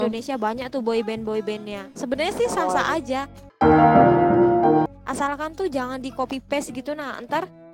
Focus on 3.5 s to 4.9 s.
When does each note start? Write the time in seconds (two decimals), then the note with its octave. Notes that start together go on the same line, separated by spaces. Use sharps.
3.61 D#2 D#3 A#3 G5
3.71 G5
3.78 F5
3.95 C2 C3 F3 F5
4.29 C2 A#2 F3
4.63 D#3 A#3 G5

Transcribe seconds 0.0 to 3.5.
Indonesia banyak tuh boy band boy bandnya. Sebenarnya sih sah sah aja